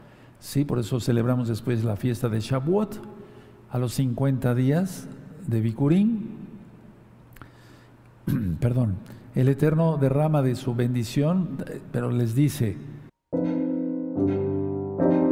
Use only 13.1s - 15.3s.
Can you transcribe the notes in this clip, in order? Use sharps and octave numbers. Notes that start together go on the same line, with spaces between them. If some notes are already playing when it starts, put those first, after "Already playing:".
F3 C4 D#4 B4
G2 D3 G3
F3 C4 D#4 G4 D5